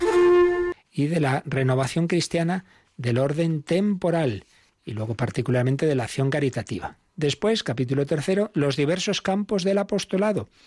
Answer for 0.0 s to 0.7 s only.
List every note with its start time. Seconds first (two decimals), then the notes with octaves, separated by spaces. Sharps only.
0.01 F4
0.06 A4
0.12 F4